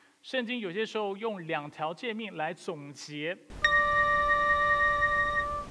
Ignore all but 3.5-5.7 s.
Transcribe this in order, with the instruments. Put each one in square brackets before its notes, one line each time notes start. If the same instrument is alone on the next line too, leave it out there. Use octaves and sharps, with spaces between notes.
[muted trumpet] D5 [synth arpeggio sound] A#6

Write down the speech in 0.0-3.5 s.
圣经有些时候用两条诫命来总结